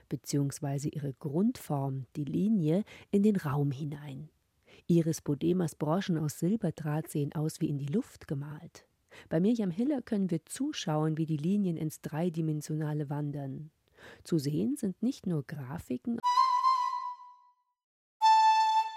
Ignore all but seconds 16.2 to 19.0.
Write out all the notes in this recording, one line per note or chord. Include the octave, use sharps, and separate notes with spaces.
B5
C6
B5
C6
B5
A5